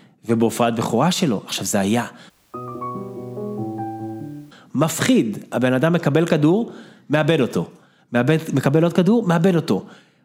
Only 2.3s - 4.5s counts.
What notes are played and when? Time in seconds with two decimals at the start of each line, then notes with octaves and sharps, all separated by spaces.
2.54 B2 D#6
2.68 D6
2.75 B2
2.81 C#6
2.95 G3
3.16 B2
3.37 G#3
3.57 A2
3.78 A2 G5
3.99 A2
4.19 D3